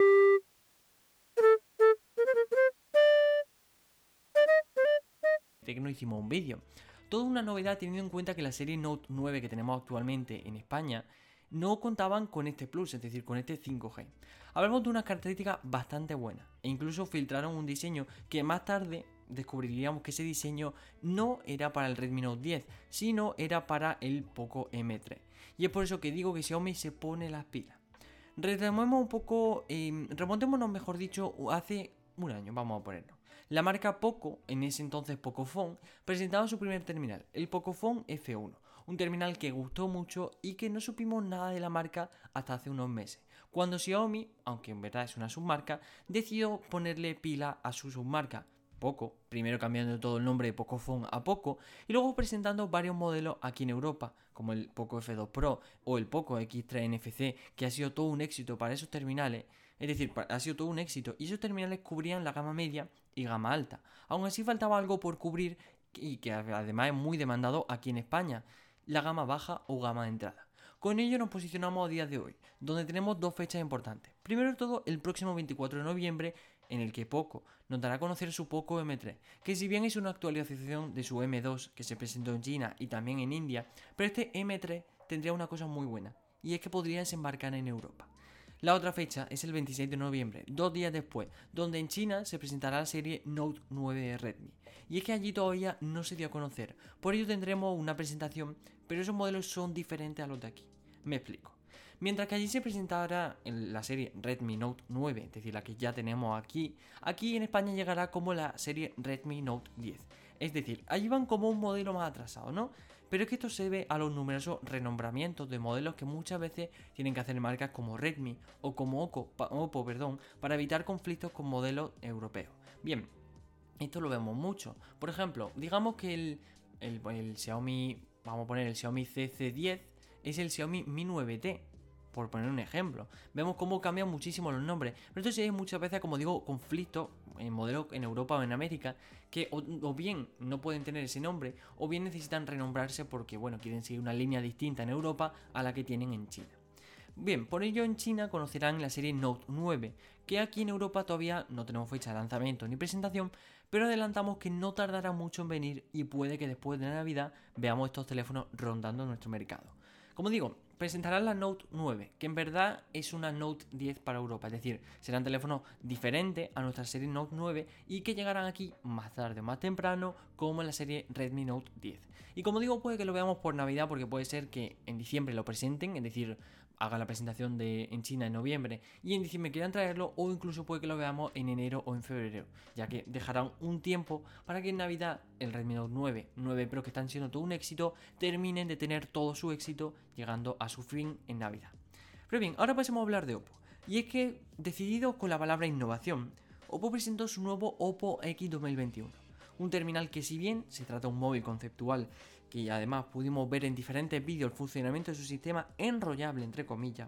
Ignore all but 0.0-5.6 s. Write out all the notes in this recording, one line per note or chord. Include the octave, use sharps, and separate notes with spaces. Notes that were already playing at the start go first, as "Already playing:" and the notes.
Already playing: G4
A#4
A4
A4
A#4
C5
A#4
A#4
C5
D5
D5
D#5
C5
D5
D#5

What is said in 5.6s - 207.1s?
no hicimos un vídeo. Toda una novedad teniendo en cuenta que la serie Note 9 que tenemos actualmente en España no contaban con este plus, es decir, con este 5G. Hablamos de unas características bastante buenas e incluso filtraron un diseño que más tarde descubriríamos que ese diseño no era para el Redmi Note 10, sino era para el Poco M3. Y es por eso que digo que Xiaomi se pone las pilas. Retomemos un poco, eh, remontémonos mejor dicho, hace un año, vamos a ponerlo. La marca Poco, en ese entonces Pocophone, presentaba su primer terminal, el Pocophone F1, un terminal que gustó mucho y que no supimos nada de la marca hasta hace unos meses, cuando Xiaomi, aunque en verdad es una submarca, decidió ponerle pila a su submarca, poco, primero cambiando todo el nombre de Pocophone a Poco y luego presentando varios modelos aquí en Europa, como el Poco F2 Pro o el Poco X3 NFC, que ha sido todo un éxito para esos terminales, es decir, ha sido todo un éxito y esos terminales cubrían la gama media y gama alta. Aún así faltaba algo por cubrir y que además es muy demandado aquí en España, la gama baja o gama de entrada. Con ello nos posicionamos a día de hoy, donde tenemos dos fechas importantes. Primero de todo, el próximo 24 de noviembre en el que Poco nos dará conocer su Poco M3, que si bien es una actualización de su M2 que se presentó en China y también en India, pero este M3 tendría una cosa muy buena, y es que podría desembarcar en Europa. La otra fecha es el 26 de noviembre, dos días después, donde en China se presentará la serie Note 9 de Redmi. Y es que allí todavía no se dio a conocer, por ello tendremos una presentación, pero esos modelos son diferentes a los de aquí. Me explico. Mientras que allí se presentará en la serie Redmi Note 9, es decir, la que ya tenemos aquí, aquí en España llegará como la serie Redmi Note 10. Es decir, allí van como un modelo más atrasado, ¿no? Pero es que esto se debe a los numerosos renombramientos de modelos que muchas veces tienen que hacer marcas como Redmi o como Oppo, perdón, para evitar conflictos con modelos europeos. Bien, esto lo vemos mucho. Por ejemplo, digamos que el, el Xiaomi, vamos a poner el Xiaomi CC10, es el Xiaomi Mi 9T por poner un ejemplo. Vemos cómo cambian muchísimo los nombres. Pero esto sí hay muchas veces, como digo, conflictos en modelos en Europa o en América que o, bien no pueden tener ese nombre o bien necesitan renombrarse porque, bueno, quieren seguir una línea distinta en Europa a la que tienen en China. Bien, por ello en China conocerán la serie Note 9, que aquí en Europa todavía no tenemos fecha de lanzamiento ni presentación, pero adelantamos que no tardará mucho en venir y puede que después de Navidad veamos estos teléfonos rondando nuestro mercado. Como digo, presentarán la Note 9, que en verdad es una Note 10 para Europa, es decir, serán teléfonos diferentes a nuestra serie Note 9 y que llegarán aquí más tarde o más temprano, como en la serie Redmi Note 10. Y como digo, puede que lo veamos por Navidad, porque puede ser que en diciembre lo presenten, es decir, hagan la presentación de, en China en noviembre y en diciembre quieran traerlo, o incluso puede que lo veamos en enero o en febrero, ya que dejarán un tiempo para que en Navidad el Redmi Note 9, 9 Pro que están siendo todo un éxito, terminen de tener todo su éxito llegando a su fin en Navidad. Pero bien, ahora pasemos a hablar de Oppo. Y es que, decidido con la palabra innovación, Oppo presentó su nuevo Oppo X 2021. Un terminal que si bien se trata de un móvil conceptual, que además pudimos ver en diferentes vídeos el funcionamiento de su sistema enrollable entre comillas,